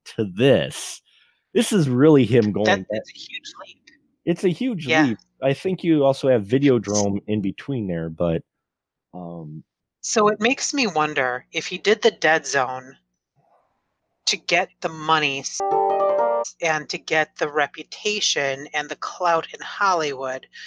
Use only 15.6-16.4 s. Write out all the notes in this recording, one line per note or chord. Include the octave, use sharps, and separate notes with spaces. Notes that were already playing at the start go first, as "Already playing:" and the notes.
Already playing: D4 G4
G3 A4
D#5
D5
C5
A#3 A#4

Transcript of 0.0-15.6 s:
to this, this is really him going. That, that's a huge leap. it's a huge Yeah. leap. I think you also have Videodrome in between there, but um, So it makes me wonder if he did the dead zone to get the money